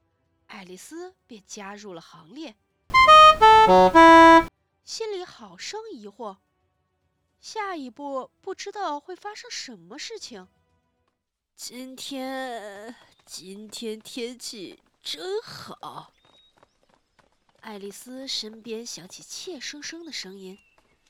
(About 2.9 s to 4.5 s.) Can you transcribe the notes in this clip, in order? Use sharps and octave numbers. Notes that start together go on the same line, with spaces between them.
C6
D#5
A4
F#3
E4